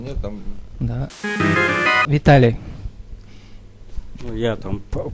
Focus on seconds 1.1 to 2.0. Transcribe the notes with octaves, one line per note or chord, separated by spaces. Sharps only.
G#3
G2 E3 D#4
F4 G#4 C5
D4
D#5 F#5 B5 C6 D#6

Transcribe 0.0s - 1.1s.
вполне там Да.